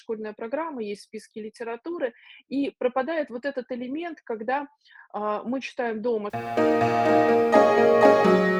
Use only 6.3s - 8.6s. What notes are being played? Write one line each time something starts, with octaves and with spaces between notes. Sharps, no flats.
A#2
A#3 D#4
A#2
A#3 D#4
A#3
C#4 G#4 D#5
A#3
C#4 G#4 D#5
F#3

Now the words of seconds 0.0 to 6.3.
школьная программа, есть списки литературы, и пропадает вот этот элемент, когда а, мы читаем дома